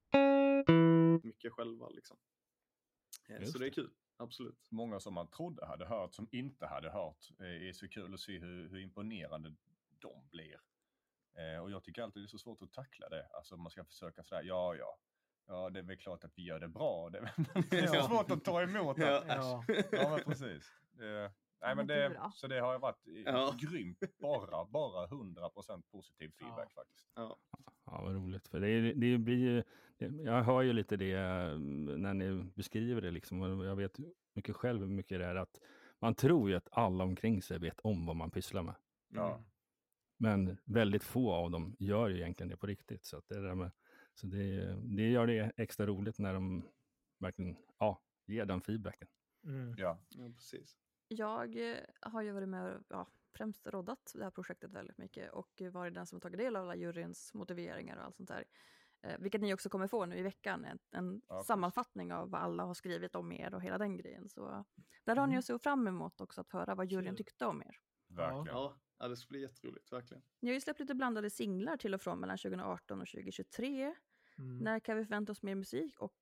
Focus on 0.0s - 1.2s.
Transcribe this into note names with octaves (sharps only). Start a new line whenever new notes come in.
C#4
E3